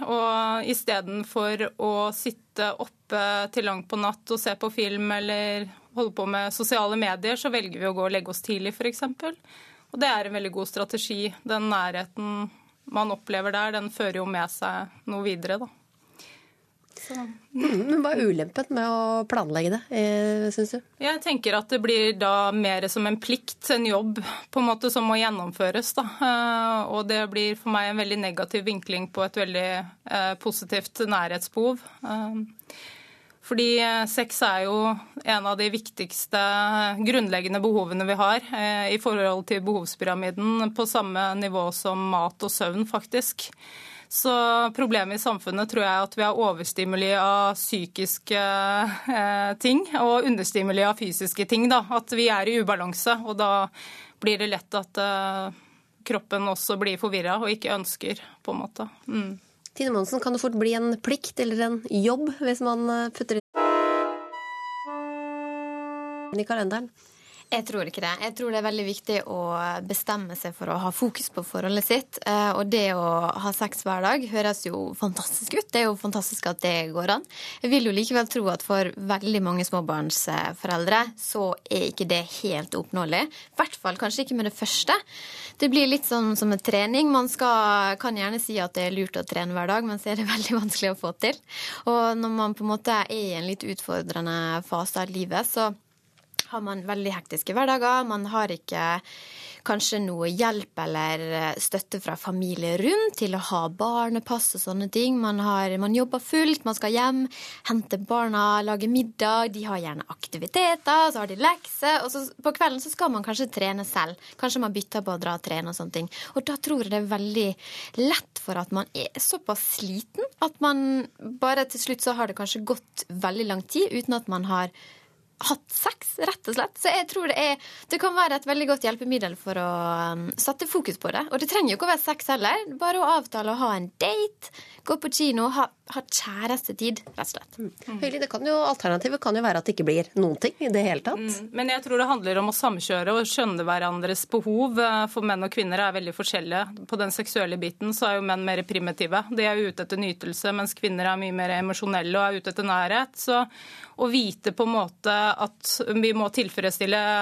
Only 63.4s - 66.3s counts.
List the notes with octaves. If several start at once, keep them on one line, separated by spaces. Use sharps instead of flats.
D#4 F4 G#4 A#4 B4 E5
B5
D4